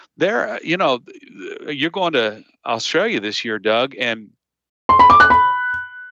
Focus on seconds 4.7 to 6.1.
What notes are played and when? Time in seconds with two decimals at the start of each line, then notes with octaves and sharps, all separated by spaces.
4.89 C6
4.99 B5
5.10 D6
5.20 F#6
5.30 B5